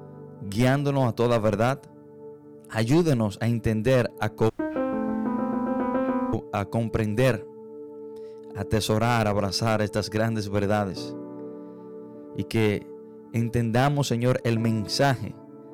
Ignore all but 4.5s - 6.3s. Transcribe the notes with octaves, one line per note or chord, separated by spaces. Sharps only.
D#4
C4
A3
A3
B3
C4
B3
C4
B3
C4
B3